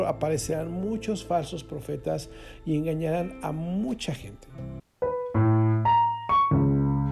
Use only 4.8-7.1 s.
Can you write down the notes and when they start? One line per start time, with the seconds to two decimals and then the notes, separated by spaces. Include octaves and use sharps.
5.02 B4
5.34 A2
5.85 A#5
6.29 C#6
6.51 C#2